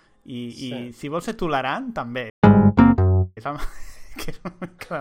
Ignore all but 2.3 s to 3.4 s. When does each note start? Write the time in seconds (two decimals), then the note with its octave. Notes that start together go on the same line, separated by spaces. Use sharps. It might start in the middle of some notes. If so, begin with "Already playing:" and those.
2.43 G1 G#2 G3 G#3
2.77 F#1 A#3 C4
2.98 F#2